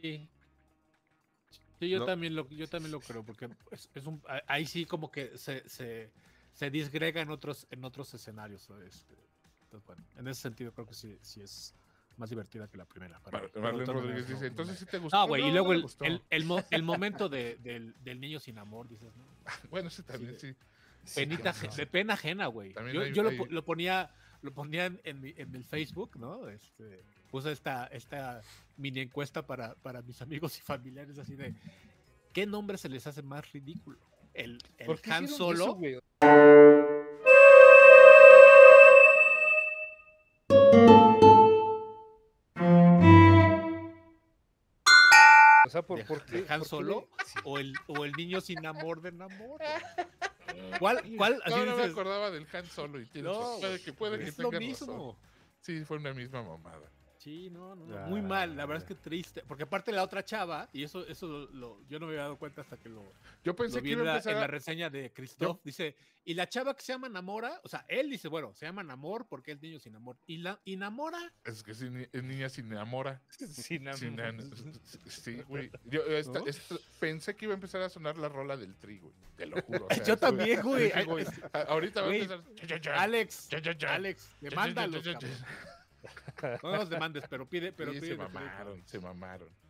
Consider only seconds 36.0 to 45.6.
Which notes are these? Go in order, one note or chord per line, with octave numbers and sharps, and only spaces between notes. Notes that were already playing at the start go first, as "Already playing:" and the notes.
D3
C5 C#5 D#5 E7
C#5
A#3
A4
A4
F3
G2 E4
C6 D6 D#6 F6 F#6 C7
G#5 A5 A#6 D7 E7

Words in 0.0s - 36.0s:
Sí. Sí, yo No. también lo, yo también lo creo, porque es, es un, a- ahí sí como que se, se, se disgrega en otros, en otros escenarios. Este, entonces, bueno, en ese sentido creo que sí, sí es más divertida que la primera. para Mar- Marlene de Rodríguez dice, no, entonces sí te gustó. No, güey, y No, luego no me el, el, el mo- el momento de- del, del niño sin amor, dices, ¿no? Bueno, sí, también Sí, sí. Penita, de pena ajena, güey. Yo, hay- yo lo, hay- po- lo ponía, lo ponía en, en el Facebook, ¿no? Este, puse esta, esta mini encuesta para, para mis amigos y familiares así de ¿qué nombre se les hace más ridículo? ¿El, el ¿Por qué Han Solo eso?